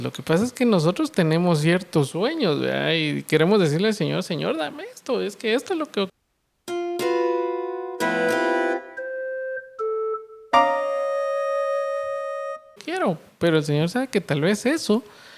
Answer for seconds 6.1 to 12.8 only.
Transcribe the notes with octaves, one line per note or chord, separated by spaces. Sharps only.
F4
F4 F#4 B4
A2 F3 B3 E4 B4
C4 F4 G4
C5
A4
C#5 D#5 F5 A#5 D6